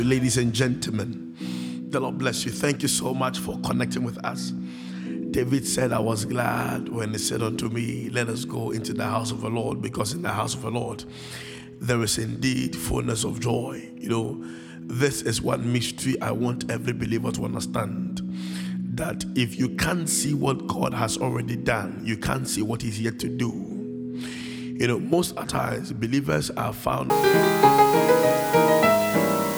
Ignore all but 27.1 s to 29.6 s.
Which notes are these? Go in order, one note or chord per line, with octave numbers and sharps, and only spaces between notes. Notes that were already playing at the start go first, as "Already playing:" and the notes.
Already playing: C#3 E3 G#3 G#4 A#4
G4
E3 G#3
G4
C#3 G#4
G#4
E3 A#3 D#4 A#4
B4
C#3 D#5
E3 A#3 D#4 A#4
D#5
G#2 E5
E3 G3 A#3 C#4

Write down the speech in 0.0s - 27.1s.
you, ladies and gentlemen. The Lord bless you. Thank you so much for connecting with us. David said, I was glad when he said unto me, Let us go into the house of the Lord, because in the house of the Lord there is indeed fullness of joy. You know, this is one mystery I want every believer to understand that if you can't see what God has already done, you can't see what He's yet to do. You know, most times believers are fond